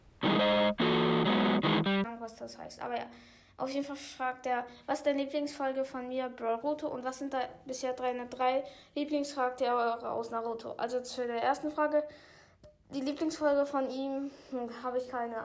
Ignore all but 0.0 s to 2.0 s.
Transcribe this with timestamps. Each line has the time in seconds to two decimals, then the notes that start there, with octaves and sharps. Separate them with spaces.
0.23 B2 D#3 E3 G3 G#3
0.37 G#3 C5 D#5
0.80 E3 A#3 F4 F#4 A4
1.25 F#3 G#3 B3
1.63 D#3 E3 G#3
1.86 G3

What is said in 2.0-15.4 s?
Ahnung, was das heißt. Aber ja. Auf jeden Fall fragt er, was ist deine Lieblingsfolge von mir, Naruto, und was sind da bisher deine drei Lieblingscharaktere aus Naruto? Also zu der ersten Frage, die Lieblingsfolge von ihm hm, habe ich keine,